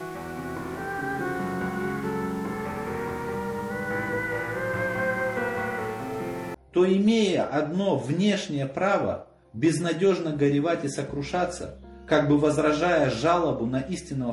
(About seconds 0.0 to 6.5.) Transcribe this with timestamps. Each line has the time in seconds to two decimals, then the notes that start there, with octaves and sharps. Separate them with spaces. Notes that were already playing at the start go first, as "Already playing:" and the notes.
Already playing: E3 F#4
0.15 E2
0.36 C3
0.56 F1
0.77 A3 G4
0.98 C#3
1.19 F3 F#4
1.39 F#2
1.61 C#2
1.81 C#3
2.02 F#3 A4
2.23 C#2
2.45 F1
2.65 E2
2.86 B2 A#4
3.07 F1
3.27 G3
3.49 G#2
3.70 D#3 B4
3.90 A1
4.11 A#3
4.32 A#2
4.53 F#3 C5
4.73 B1
4.95 A2
5.16 F#3
5.36 A#3 B4
5.57 A2
5.78 A3 A4
6.00 C3
6.20 F3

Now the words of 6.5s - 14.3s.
то имея одно внешнее право безнадежно горевать и сокрушаться, как бы возражая жалобу на истинного